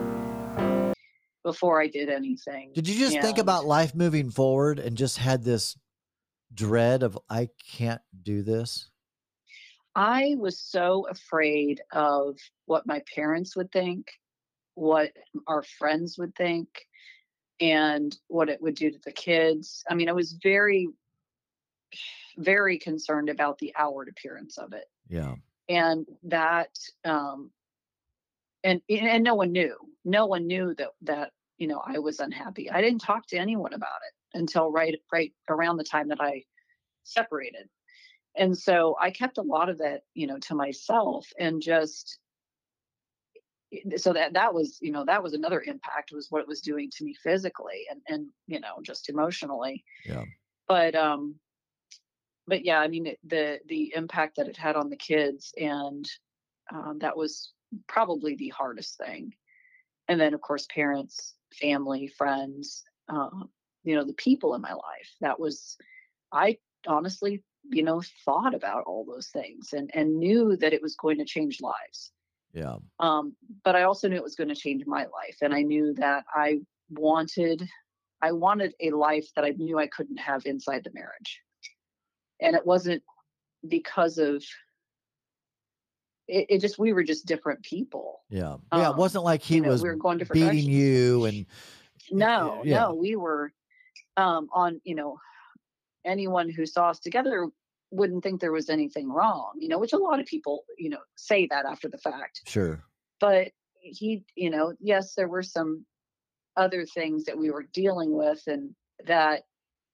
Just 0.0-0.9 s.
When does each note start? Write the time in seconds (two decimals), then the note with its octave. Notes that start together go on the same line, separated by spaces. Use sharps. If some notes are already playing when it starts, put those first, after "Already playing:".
Already playing: C2 A#2 G3 A#3
0.57 A#1 A#2 G3 C4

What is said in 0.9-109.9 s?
before I did anything. Did you just and think about life moving forward and just had this dread of I can't do this? I was so afraid of what my parents would think, what our friends would think, and what it would do to the kids. I mean, I was very, very concerned about the outward appearance of it. Yeah. And that um, and and no one knew no one knew that that you know i was unhappy i didn't talk to anyone about it until right right around the time that i separated and so i kept a lot of that you know to myself and just so that that was you know that was another impact was what it was doing to me physically and and you know just emotionally yeah but um but yeah i mean it, the the impact that it had on the kids and um, that was probably the hardest thing. And then, of course, parents family, friends, uh, you know, the people in my life. That was, I honestly, you know, thought about all those things and and knew that it was going to change lives. Yeah. Um, but I also knew it was going to change my life, and I knew that I wanted, I wanted a life that I knew I couldn't have inside the marriage, and it wasn't because of it, it just we were just different people. Yeah. Yeah. it Um, wasn't like he you know, was we were going different beating directions. you and No, yeah. no, we were um on, you know, anyone who saw us together wouldn't think there was anything wrong, you know, which a lot of people, you know, say that after the fact. sure. But he, you know, yes, there were some other things that we were dealing with and that